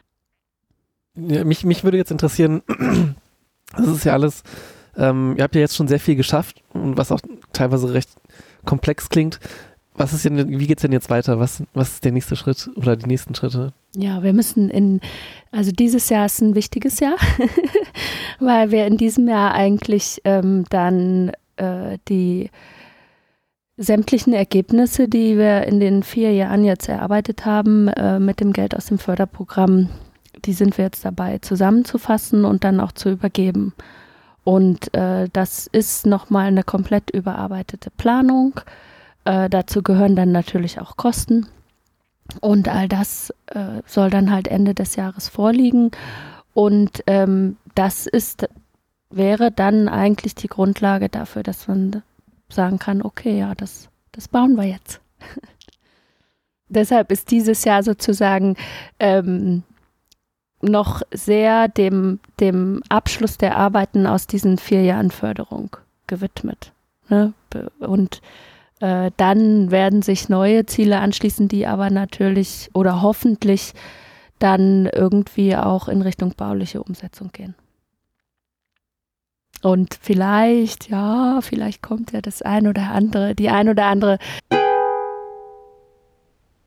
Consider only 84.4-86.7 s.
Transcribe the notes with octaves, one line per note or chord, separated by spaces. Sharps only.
G#4 B4 G5